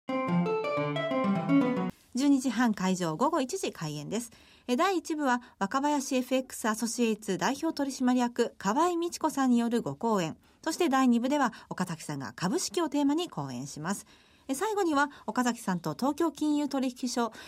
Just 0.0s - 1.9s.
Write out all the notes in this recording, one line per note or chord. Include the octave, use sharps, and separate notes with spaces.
C4
F3
A4
D5
D3
E5
C4
G3
E3
C#4
B3
F#3